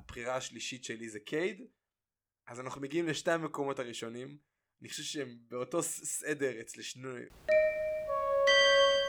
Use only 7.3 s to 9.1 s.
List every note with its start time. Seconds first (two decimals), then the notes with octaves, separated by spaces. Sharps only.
7.49 D#5 D7
8.10 C#5
8.47 G6 B6